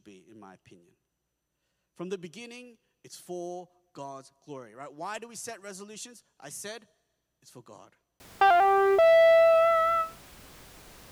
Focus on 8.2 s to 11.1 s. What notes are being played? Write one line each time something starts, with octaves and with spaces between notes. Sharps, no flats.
G4
F4
G4
E5